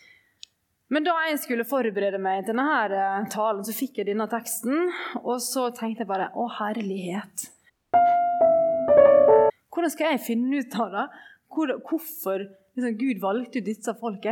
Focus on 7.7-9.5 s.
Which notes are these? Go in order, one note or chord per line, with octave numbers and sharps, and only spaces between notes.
F5
E5
D5
C#5
D5
A4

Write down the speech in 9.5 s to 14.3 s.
hvordan skal jeg finne ut av det? hvor, hvorfor liksom, Gud valgte ut disse folket.